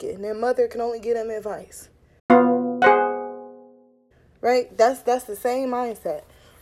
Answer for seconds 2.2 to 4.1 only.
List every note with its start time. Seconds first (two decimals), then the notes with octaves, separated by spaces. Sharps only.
2.30 B3 F4 F5
2.82 G#4 C5 F#5